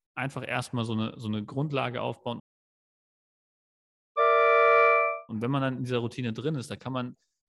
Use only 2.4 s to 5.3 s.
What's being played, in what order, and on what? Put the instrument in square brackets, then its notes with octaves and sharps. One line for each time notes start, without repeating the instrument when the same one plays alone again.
[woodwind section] A#4 D5 E5 D6